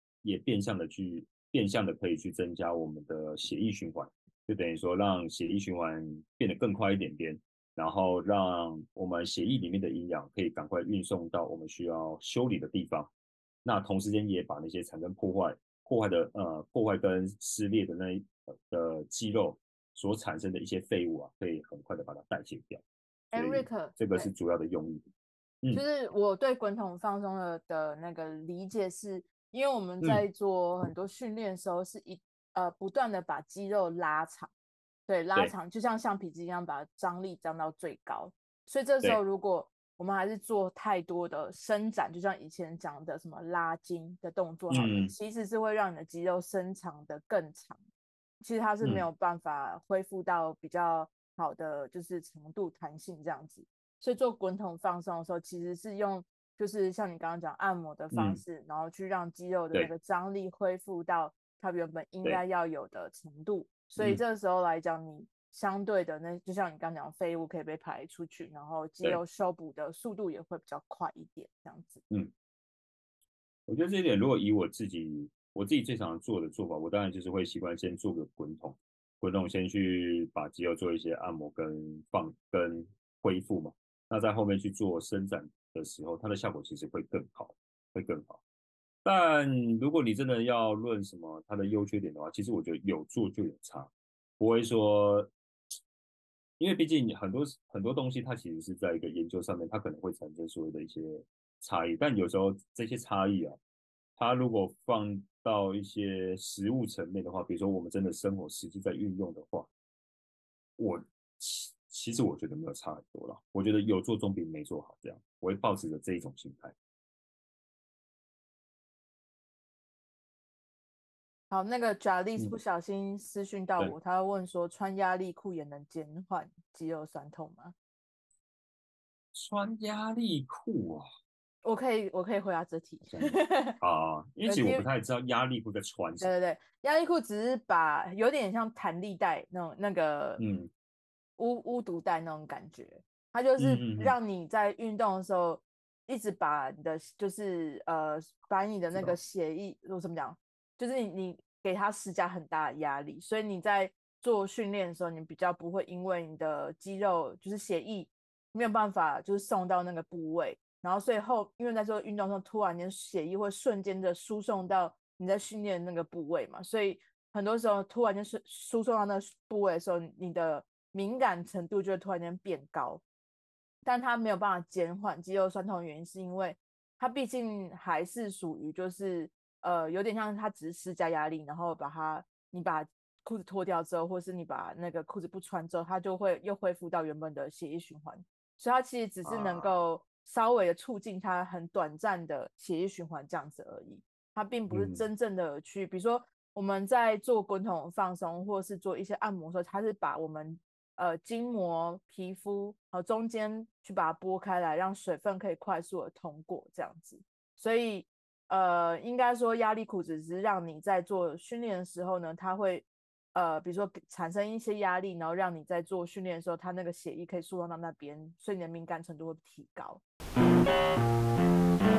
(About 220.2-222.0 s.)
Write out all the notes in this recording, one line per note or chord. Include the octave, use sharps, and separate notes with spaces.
B2 F3
G4 C#5
A#2
F2
G2 A3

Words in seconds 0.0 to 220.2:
也变相的去变相的可以去增加我们的血液循环，就等于说让血液循环变得更快一点点。然后让我们血液里面的营养可以赶快运送到我们需要修理的地方，那同时间也把那些产生破坏、破坏的呃破坏跟撕裂的那一的肌肉所产生的一些废物啊，可以很快的把它代谢掉。Eric，这个是主要的用意。嗯，就是我对滚筒放松的的那个理解是，因为我们在做很多训练的时候，是一、嗯、呃不断的把肌肉拉长，对，拉长，就像橡皮筋一样，把张力张到最高。所以这时候如果我们还是做太多的伸展，就像以前讲的什么拉筋的动作，嗯，其实是会让你的肌肉伸长的更长。其实它是没有办法恢复到比较好的就是程度弹性这样子。所以做滚筒放松的时候，其实是用就是像你刚刚讲按摩的方式，嗯，然后去让肌肉的那个张力恢复到它原本应该要有的程度。所以这个时候来讲，你相对的那就像你刚刚讲，废物可以被排出去，然后肌肉修补的速度也会比较快一点，这样子。嗯，我觉得这一点，如果以我自己我自己最常做的做法，我当然就是会习惯先做个滚筒，滚筒先去把肌肉做一些按摩跟放跟恢复嘛。那在后面去做伸展的时候，它的效果其实会更好，会更好。但如果你真的要论什么它的优缺点的话，其实我觉得有做就有差，不会说，因为毕竟很多很多东西它其实是在一个研究上面，它可能会产生所谓的一些差异。但有时候这些差异啊，它如果放到一些实务层面的话，比如说我们真的生活实际在运用的话，我。其其实我觉得没有差很多了，我觉得有做总比没做好，这样我会抱持着这一种心态。好，那个 Jalice 不小心私讯到我，嗯、他会问说，穿压力裤也能减缓肌肉酸痛吗？穿压力裤啊，我可以，我可以回答这题。啊，因为其实我不太知道压力裤在穿什么。对对对，压力裤只是把有点像弹力带那种那个，嗯。巫巫毒带那种感觉，它就是让你在运动的时候，一直把你的就是呃，把你的那个血液，我怎么讲，就是你你给它施加很大的压力，所以你在做训练的时候，你比较不会因为你的肌肉就是血液没有办法就是送到那个部位，然后所以后因为在做运动的时候，突然间血液会瞬间的输送到你在训练那个部位嘛，所以很多时候突然间输输送到那个部位的时候，你的敏感程度就会突然间变高，但它没有办法减缓肌肉酸痛的原因，是因为它毕竟还是属于就是呃有点像它只是施加压力，然后把它你把裤子脱掉之后，或是你把那个裤子不穿之后，它就会又恢复到原本的血液循环，所以它其实只是能够稍微的促进它很短暂的血液循环这样子而已，它并不是真正的去，比如说我们在做滚筒放松或是做一些按摩的时候，它是把我们呃，筋膜、皮肤和中间去把它拨开来，让水分可以快速的通过，这样子。所以，呃，应该说压力裤只是让你在做训练的时候呢，它会呃，比如说产生一些压力，然后让你在做训练的时候，它那个血液可以输送到那边，所以你的敏感程度会提高。